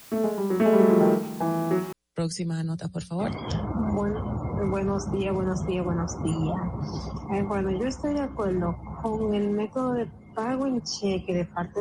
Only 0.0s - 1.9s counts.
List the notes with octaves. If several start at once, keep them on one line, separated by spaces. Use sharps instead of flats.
A3
G#3
G3
F#3
A3
G#3
G3
F#3
F3
D#3
E3
F#3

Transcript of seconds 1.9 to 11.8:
Próxima nota, por favor. Bueno, buenos días, buenos días, buenos días. Eh, bueno, yo estoy de acuerdo con el método de pago en cheque de parte